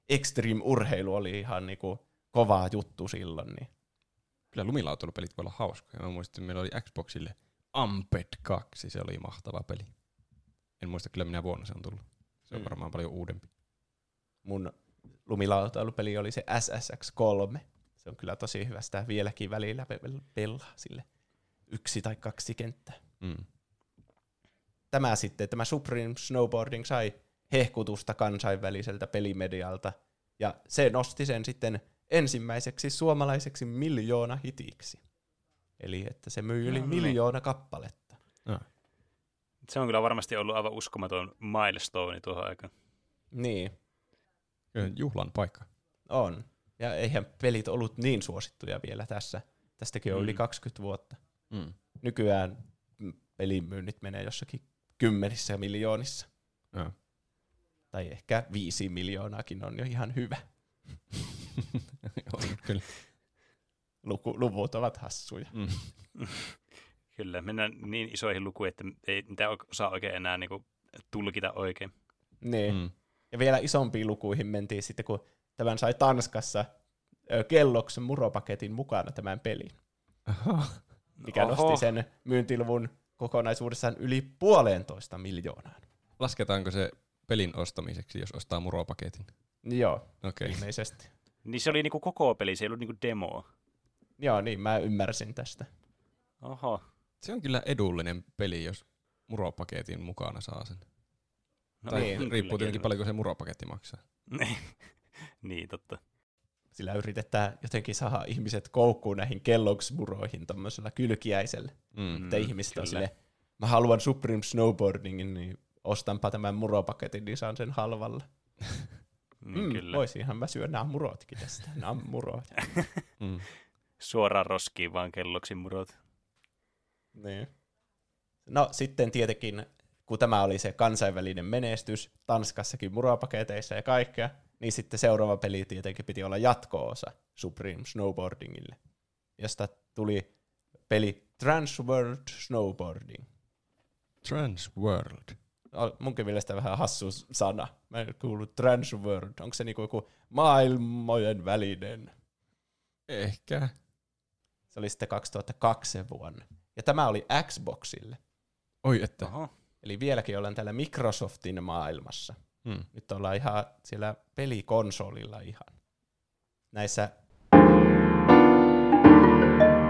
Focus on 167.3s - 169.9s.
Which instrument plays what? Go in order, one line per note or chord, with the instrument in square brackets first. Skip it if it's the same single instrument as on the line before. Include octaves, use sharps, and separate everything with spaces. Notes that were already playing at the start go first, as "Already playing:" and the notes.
[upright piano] D#2 D3 F3 G#3 [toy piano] D4
[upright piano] D#3 B3 D4 F4
[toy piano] D4
[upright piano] D#2 D3 G3 D4 G4 [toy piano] D#4
[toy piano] F4
C5
D#5